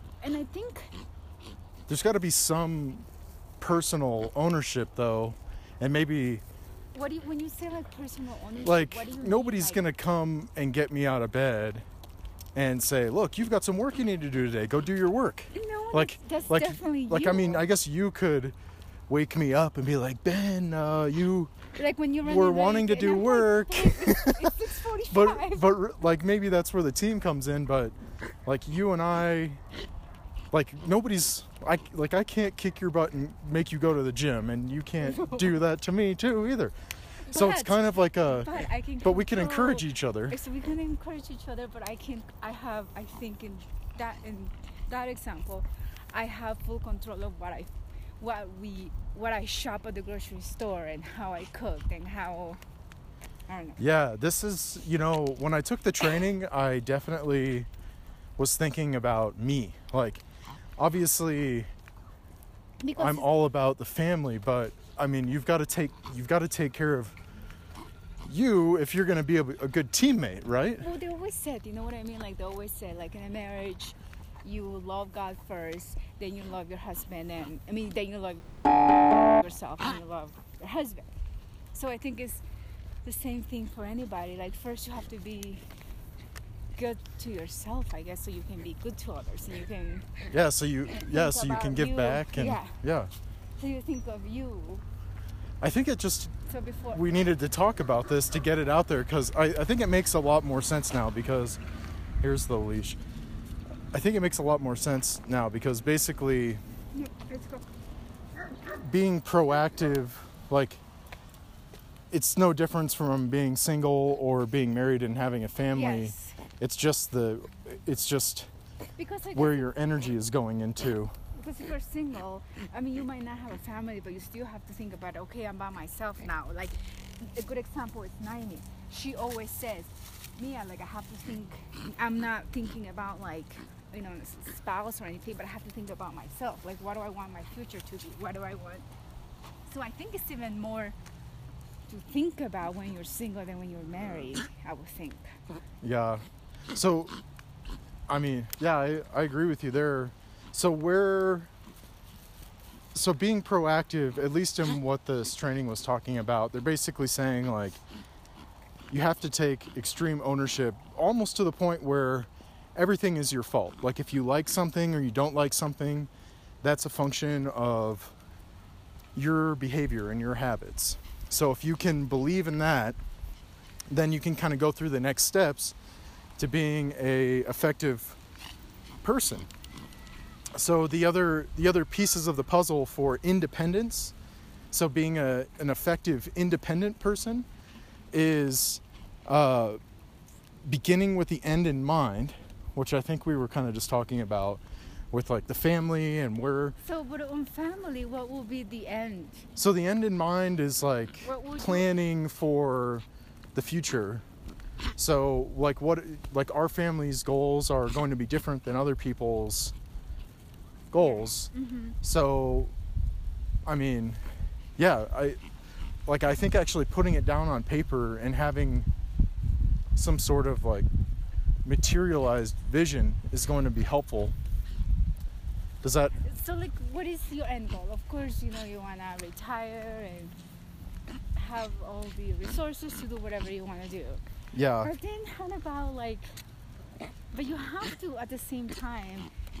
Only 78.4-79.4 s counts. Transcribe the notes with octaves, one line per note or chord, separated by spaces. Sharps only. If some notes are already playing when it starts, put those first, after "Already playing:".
D3 G#5
D3
A3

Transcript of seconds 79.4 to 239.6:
yourself, and you love your husband. So I think it's the same thing for anybody. Like first, you have to be good to yourself, I guess, so you can be good to others, and you can. Yeah, so you yeah, so you can give you. back and Yeah. yeah. So you think of you. I think it just So before. we needed to talk about this to get it out there because I, I think it makes a lot more sense now because here's the leash. I think it makes a lot more sense now because basically Yeah, let's go. being proactive, like it's no difference from being single or being married and having a family. Yes. It's just the it's just Because where your energy is going into. Because if you're single, I mean, you might not have a family, but you still have to think about, okay, I'm by myself now. Like, a good example is Naomi. She always says, Mia, like, I have to think, I'm not thinking about, like, you know, spouse or anything, but I have to think about myself. Like, what do I want my future to be? What do I want? So I think it's even more to think about when you're single than when you're married, I would think. Yeah. So, I mean, yeah, I, I agree with you there. So where, so being proactive, at least in what this training was talking about, they're basically saying like, you have to take extreme ownership, almost to the point where everything is your fault. Like if you like something or you don't like something, that's a function of your behavior and your habits. So if you can believe in that, then you can kind of go through the next steps to being a effective person. So the other the other pieces of the puzzle for independence, so being a an effective independent person, is uh, beginning with the end in mind, which I think we were kind of just talking about with like the family and where. So, but on family, what will be the end? So the end in mind is like planning for the future. So like what like our family's goals are going to be different than other people's goals. Mm-hmm. So I mean, yeah, I like I think actually putting it down on paper and having some sort of like materialized vision is going to be helpful. Does that So, like, what is your end goal? Of course, you know, you want to retire and have all the resources to do whatever you want to do. Yeah. But then, how about, like, but you have to, at the same time,